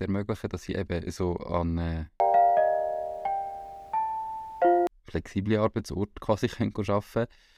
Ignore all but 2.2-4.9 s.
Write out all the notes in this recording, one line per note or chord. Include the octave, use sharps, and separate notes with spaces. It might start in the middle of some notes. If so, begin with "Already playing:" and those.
Already playing: G4 A#4 D5 F5 G5 A#5
F5
D#5
G5
A5
F4 C5 F5